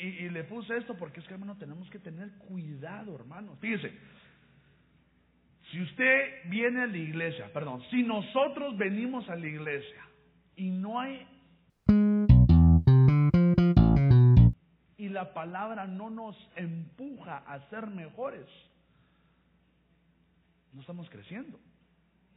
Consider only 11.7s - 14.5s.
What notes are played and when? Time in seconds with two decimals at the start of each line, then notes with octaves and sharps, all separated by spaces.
11.89 G#3
12.29 B1
12.49 E2
12.87 C3
13.08 D3
13.34 F3
13.58 F3
13.76 A1
13.96 C#3
14.10 B2
14.37 A#1